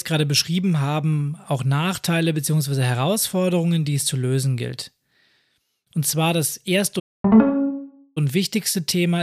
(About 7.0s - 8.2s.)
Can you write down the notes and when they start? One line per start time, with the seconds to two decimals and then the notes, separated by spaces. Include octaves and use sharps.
7.24 G3
7.32 A3
7.40 C#4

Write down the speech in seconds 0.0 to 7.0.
gerade beschrieben haben, auch Nachteile bzw. Herausforderungen, die es zu lösen gilt. Und zwar das erste